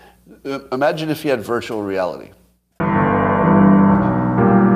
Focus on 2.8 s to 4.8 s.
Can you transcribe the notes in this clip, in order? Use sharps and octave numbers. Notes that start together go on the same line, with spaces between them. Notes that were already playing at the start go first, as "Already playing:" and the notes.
Already playing: G1 G2 E3
G1
G2 E3
B1
A#2 G3 A#3